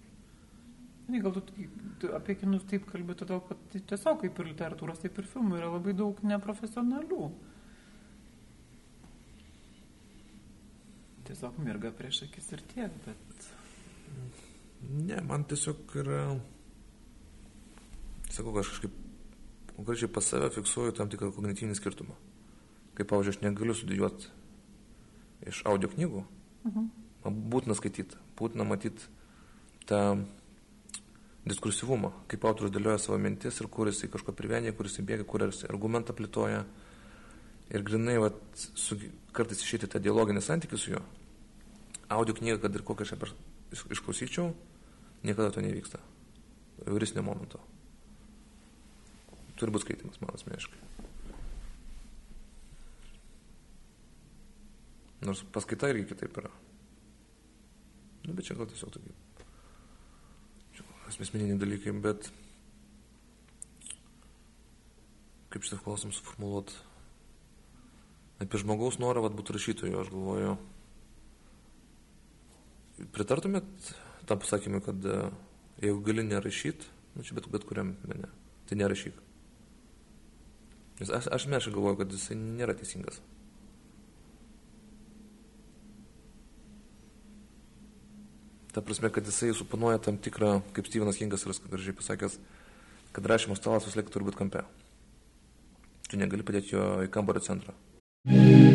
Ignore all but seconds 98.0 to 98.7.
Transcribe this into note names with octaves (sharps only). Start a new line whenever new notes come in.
C3 D#3 G3 G#5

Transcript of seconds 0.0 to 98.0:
Ne, gal tu, tu apie kinus taip kalbė, todėl kad tai tiesiog kaip ir literatūros, taip ir filmų yra labai daug neprofesionalių. Tiesiog mirga prieš akis ir tiek, bet... Ne, man tiesiog yra... Sakau, aš kažkaip konkrečiai pas save fiksuoju tam tikrą kognityvinį skirtumą kaip, pavyzdžiui, aš negaliu studijuoti iš audio knygų, mhm. man būtina skaityti, būtina matyti tą diskursyvumą, kaip autorius dėlioja savo mintis ir kur jisai kažko privenė, kur jisai bėga, kur jisai argumentą plėtoja. Ir grinai, vat, su, kartais išėti tą dialoginį santykių su juo. Audio knygą, kad ir kokią aš iš, išklausyčiau, niekada to nevyksta. Juristinio momento. Turi būti skaitimas, man asmeniškai. Nors paskaita irgi kitaip yra. Nu, bet čia gal tiesiog tokie asmeniniai dalykai, bet kaip šitą klausimą suformuoluot apie žmogaus norą vat, būti rašytoju, aš galvoju, pritartumėt tam pasakymui, kad e, jeigu gali nerašyti, nu čia bet, bet kuriam mene, tai nerašyk. Nes aš, aš meškai galvoju, kad jisai nėra teisingas. Ta prasme, kad jisai suponuoja tam tikrą, kaip Stevenas Kingas yra gražiai pasakęs, kad rašymo stalas vis laik turi būti kampe. Tu negali padėti jo į kambario centrą,